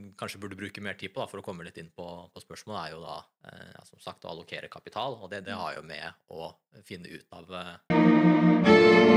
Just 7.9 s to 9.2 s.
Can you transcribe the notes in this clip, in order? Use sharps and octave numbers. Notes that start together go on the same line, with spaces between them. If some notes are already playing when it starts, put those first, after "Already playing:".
Already playing: F3 A#3 D#4
A#2 F#3 A3 D4 F4 A4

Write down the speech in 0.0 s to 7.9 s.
kanskje burde bruke mer tid på, da, for å komme litt inn på, på spørsmålet, er jo da eh, ja, som sagt å allokere kapital. Og det, det har jo med å finne ut av ja,